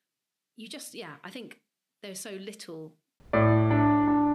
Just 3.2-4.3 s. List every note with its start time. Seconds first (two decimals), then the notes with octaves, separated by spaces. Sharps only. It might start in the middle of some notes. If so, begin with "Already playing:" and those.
3.33 A2 D5
3.71 D4
4.07 D4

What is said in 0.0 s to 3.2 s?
you just, yeah, I think there's so little